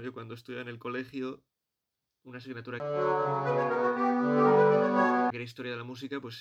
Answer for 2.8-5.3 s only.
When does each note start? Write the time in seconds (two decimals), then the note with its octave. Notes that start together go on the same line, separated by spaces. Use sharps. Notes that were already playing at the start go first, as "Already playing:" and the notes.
Already playing: D3
2.95 F#3
3.20 C#3
3.45 B2 B4
3.57 C#5
3.70 B3 A#4
3.82 F#4
3.94 B3 G4
4.20 D3
4.36 G4
4.45 G3 A#4
4.57 B4
4.70 B3 D5
4.82 C#5
4.95 B2 C#5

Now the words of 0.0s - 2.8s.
Yo cuando estudiaba en el colegio una asignatura